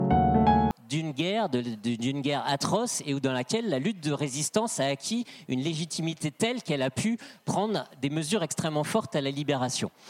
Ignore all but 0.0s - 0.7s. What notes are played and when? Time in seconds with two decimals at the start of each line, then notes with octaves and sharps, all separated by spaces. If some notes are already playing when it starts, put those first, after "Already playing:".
Already playing: C#3 F#3 A3
0.11 D#2 F#5
0.34 A3
0.47 G#5